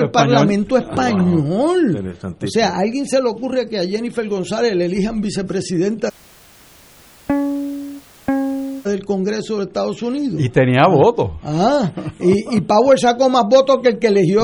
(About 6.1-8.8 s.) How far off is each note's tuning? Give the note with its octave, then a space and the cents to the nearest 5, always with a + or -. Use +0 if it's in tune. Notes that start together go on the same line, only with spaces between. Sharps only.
C#4 +30
C#4 -40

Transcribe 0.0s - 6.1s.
el Parlamento español. O sea, ¿a alguien se le ocurre que a Jennifer González le elijan vicepresidenta